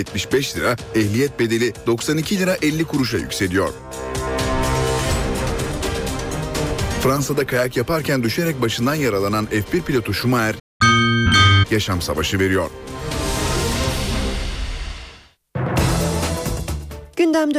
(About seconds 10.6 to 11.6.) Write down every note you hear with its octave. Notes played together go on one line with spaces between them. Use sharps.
A#2 D#6 G6 C#7 G7
E2
G2 D#6 G6 C#7 G7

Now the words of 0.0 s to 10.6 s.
75 lira, ehliyet bedeli 92 lira 50 kuruşa yükseliyor. Fransa'da kayak yaparken düşerek başından yaralanan F1 pilotu Schumacher